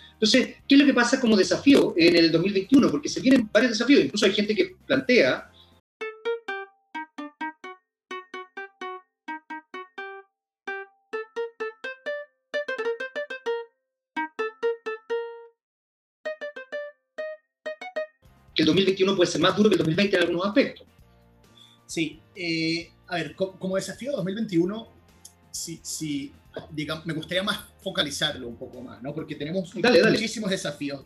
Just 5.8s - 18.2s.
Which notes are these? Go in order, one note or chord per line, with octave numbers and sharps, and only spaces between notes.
A4
A#4
G4
D#4
D4
D#4
F#4
F#4
F#4
G4
F#4
D#4
D#4
F#4
G4
G4
A4
A#4
A4
C5
D5
D5
C5
A4
A#4
C5
D5
C5
A#4
D#4
A4
A#4
A4
A#4
D#5
D5
C5
D5
D#5
D#5
F#5
D#5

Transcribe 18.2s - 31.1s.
que el 2021 puede ser más duro que el 2020 en algunos aspectos. Sí, eh, a ver, como, desafío 2021, sí, sí, digamos, me gustaría más focalizarlo un poco más, ¿no? Porque tenemos muchísimos desafíos.